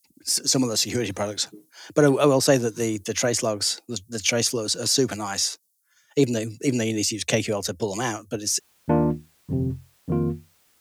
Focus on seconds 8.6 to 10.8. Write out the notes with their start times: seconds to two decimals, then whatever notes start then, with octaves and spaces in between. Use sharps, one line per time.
8.88 D#2 D#3 A#3 D4 F4
9.49 G1 F2 C3
10.08 F2 D#3 A#3 F4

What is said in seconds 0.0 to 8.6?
some of the security products. But I, I will say that the the trace logs, the, the trace flows are super nice. Even though even though you need to use KQL to pull them out, but it's